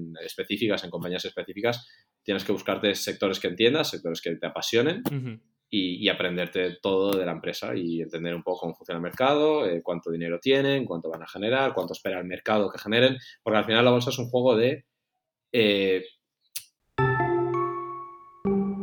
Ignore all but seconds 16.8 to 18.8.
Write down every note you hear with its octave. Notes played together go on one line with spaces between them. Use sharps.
C3 G4 A5 E6 A6
F4
C#6
G3 G4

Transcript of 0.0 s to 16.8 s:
específicas, en compañías específicas, tienes que buscarte sectores que entiendas, sectores que te apasionen y, aprenderte todo de la empresa y entender un poco cómo funciona el mercado, eh, cuánto dinero tienen, cuánto van a generar, cuánto espera el mercado que generen, porque al final la bolsa es un juego de... Eh,